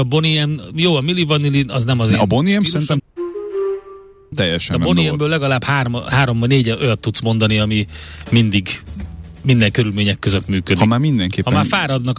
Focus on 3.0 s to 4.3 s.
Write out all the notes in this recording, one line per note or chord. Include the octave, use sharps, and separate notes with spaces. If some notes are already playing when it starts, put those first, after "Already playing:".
F4
G#4
G4